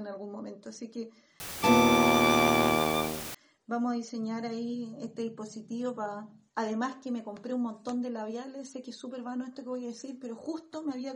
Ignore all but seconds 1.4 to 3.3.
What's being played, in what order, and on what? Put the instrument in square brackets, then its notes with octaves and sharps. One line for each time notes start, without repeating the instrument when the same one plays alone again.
[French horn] D#2 [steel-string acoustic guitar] A#2 B3 A5 [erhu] D6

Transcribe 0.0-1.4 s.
en algún momento. Así que